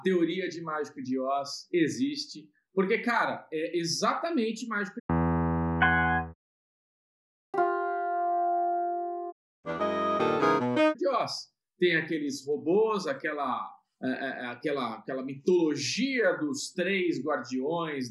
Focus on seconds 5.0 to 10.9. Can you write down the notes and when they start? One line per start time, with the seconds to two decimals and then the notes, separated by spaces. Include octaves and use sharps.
5.09 E2
5.82 F#5 G#5 C6
7.54 F4 G4
9.66 E2 D4
9.79 F#2 G#3 E4 D#5
10.19 G2 A#2 D#3 G3 A4 D#5
10.40 G#2 C#3 E3 B3 G#4 A#4
10.59 B2
10.77 D#4